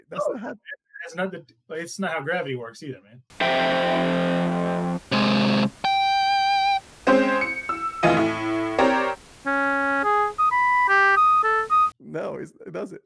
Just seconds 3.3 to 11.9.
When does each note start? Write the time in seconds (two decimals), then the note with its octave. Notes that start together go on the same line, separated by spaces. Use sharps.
3.41 F2 C5 E5 G5
5.12 C3 G#3
5.85 G5
7.07 G#3 C4 C#4 C5 G6
7.41 C#7
7.69 E6
8.03 F1 D#2 E3 F4 D#5 D#7
8.17 A2 E4
8.79 C4 G4 A#4 C#5 D5 A#5
9.46 C#4
10.04 G#4
10.39 D#6
10.51 B5
10.89 G4
11.17 D#6
11.44 A4
11.71 D#6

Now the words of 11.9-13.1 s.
No, it doesn't.